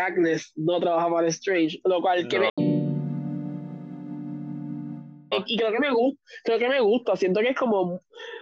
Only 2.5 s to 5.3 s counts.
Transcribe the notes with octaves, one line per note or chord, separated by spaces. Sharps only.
D3 F3 F#3 A#3 B3 D4